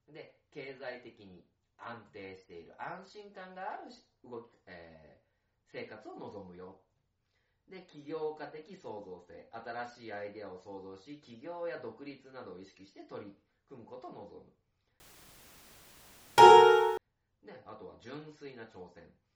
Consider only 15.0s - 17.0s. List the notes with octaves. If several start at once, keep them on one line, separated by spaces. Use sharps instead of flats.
F#4 A4 A#4 G#5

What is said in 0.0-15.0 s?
で、経済的に安定している、安心感がある動き、えー生活を望むよ。で、起業家的創造性、新しいアイデアを創造し、起業や独立などを意識して取り組むことを望む。